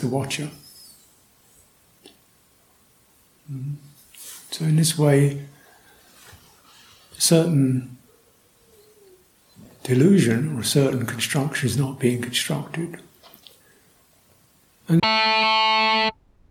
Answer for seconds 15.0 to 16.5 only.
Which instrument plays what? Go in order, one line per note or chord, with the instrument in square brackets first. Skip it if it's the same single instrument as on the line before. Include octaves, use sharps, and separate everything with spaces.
[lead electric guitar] A4 E5